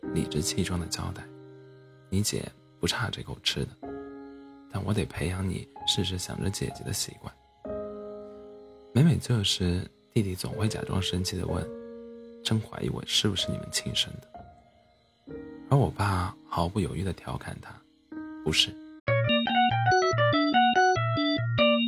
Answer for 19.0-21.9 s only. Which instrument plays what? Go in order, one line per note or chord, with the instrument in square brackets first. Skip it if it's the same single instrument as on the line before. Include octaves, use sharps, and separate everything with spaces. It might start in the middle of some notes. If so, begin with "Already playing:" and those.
[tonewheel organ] A#2 [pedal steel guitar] C#5
[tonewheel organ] A#3 [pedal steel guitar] D5
[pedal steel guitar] G5
[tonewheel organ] A#3
[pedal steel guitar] F#5
[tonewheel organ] A#2 [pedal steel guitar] G5
[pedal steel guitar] F#5
[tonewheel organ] F#4
[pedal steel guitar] E5
[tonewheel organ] A#2
[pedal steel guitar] D5
[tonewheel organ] D4 [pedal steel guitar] E5
[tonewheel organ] A#3 [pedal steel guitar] F#5
[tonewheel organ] F#4 [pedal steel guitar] F#5
[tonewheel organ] A#2 [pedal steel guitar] E5
[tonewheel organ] D4
A#2
[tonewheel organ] A#3 [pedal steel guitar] D5